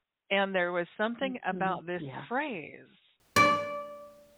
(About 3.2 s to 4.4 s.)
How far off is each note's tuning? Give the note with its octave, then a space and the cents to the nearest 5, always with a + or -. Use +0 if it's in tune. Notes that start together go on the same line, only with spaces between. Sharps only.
D5 -15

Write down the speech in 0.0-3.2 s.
And there was something mm-hmm. about this yeah. phrase.